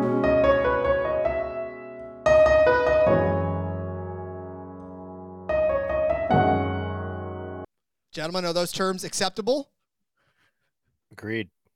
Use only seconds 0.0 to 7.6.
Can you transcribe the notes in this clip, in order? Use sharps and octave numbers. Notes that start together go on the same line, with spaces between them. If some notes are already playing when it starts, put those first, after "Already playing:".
Already playing: B2 G#3 C#4
D#5
C#5
B4
C#5
D#5
E5
D#5
D#5
B4
D#5
F#2 E3 G#3 C#5
D#5
C#5
D#5
E5
F#2 D#3 G#3 C#4 F#5